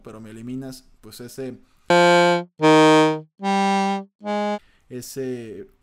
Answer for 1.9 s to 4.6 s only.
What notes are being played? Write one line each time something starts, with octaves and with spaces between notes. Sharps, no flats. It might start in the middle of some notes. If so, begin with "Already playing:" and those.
Already playing: F3
D#3
G3
G#3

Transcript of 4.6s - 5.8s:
ese,